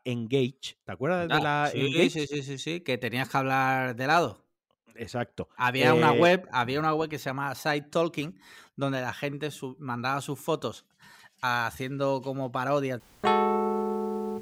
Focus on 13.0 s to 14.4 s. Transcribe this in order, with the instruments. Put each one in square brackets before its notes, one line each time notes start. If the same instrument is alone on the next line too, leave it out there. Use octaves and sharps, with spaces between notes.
[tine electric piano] G#3 F#4 A4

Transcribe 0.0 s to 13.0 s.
Engage. ¿Te acuerdas de ah, la sí, Engage? Sí, sí, sí, sí, que tenías que hablar de lado. Exacto. Había una eh, web, había una web que se llama Side Talking, donde la gente mandaba sus fotos haciendo como parodias